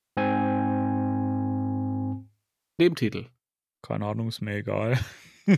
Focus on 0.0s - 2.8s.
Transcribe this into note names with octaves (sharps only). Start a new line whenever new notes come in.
G#2 C4 G#5